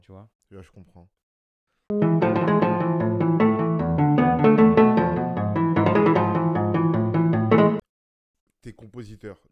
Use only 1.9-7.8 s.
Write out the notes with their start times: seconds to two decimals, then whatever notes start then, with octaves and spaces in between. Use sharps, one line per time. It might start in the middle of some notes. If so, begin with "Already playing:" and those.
Already playing: G#3
2.02 E3
2.22 A2 F3
2.36 F3
2.41 E3
2.48 G#3
2.61 A2 F3
2.80 E3
3.00 A2
3.20 E3
3.40 A2 A3
3.59 E3
3.79 E2
3.98 D3
4.18 E2 B3
4.39 D3
4.44 A3
4.58 E2 A3
4.77 B2 A3
4.97 E2 F3
5.16 B2
5.37 G#2
5.56 E3
5.76 G#2 E3
5.86 F3
5.95 E3 G#3
6.06 E3
6.15 G#2 F3
6.35 E3
6.55 G#2
6.74 E3
6.94 A2
7.14 E3
7.33 A2
7.51 E3 A3
7.58 G#3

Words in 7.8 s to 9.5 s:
T'es compositeur.